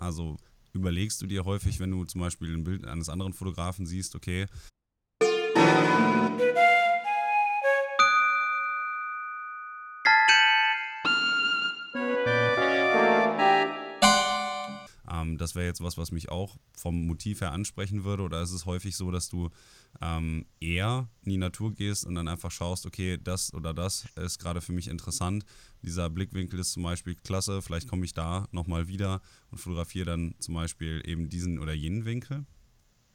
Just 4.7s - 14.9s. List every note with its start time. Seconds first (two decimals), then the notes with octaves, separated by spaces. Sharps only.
5.21 F4 A4
5.55 A2 D#3 F3 F#3 B3 D4 E4 A5
5.94 A3 A#3
6.39 B4
6.55 F5
7.05 G#5
7.63 C#5
7.99 D#6 F#6 D7
10.05 A5 F6 G#6 A6 B6 C7
10.28 G6 C#7 D#7 E7 F#7
11.05 F6
11.95 B2 B3 C#4 B4 C#5
12.26 A#2 D5 D6 G6
12.57 C#4 F#4 D#5 F5
12.93 D2 E3 A3 A#3
13.38 D4 G4 E5 G#5 A#5
14.02 D5 F#5 G5 C6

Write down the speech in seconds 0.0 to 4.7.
Also überlegst du dir häufig, wenn du zum Beispiel ein Bild eines anderen Fotografen siehst, okay,